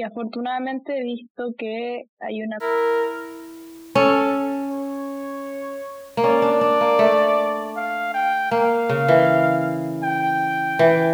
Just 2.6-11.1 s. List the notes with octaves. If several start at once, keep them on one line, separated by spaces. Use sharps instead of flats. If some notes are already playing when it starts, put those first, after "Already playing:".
Already playing: E4 A#4
C#4 A4
C#5
A#3
C#4 D5
D4
D4
A#3
A3
F5
G5
A#3 F5
C#3
E3
G5
E3